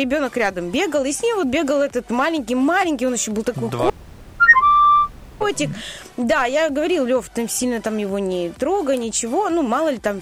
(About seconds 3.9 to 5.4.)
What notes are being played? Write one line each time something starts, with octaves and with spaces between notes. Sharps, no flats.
F6
A#6
C6
D6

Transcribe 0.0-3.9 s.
ребенок рядом бегал, и с ним вот бегал этот маленький-маленький, он еще был такой Два.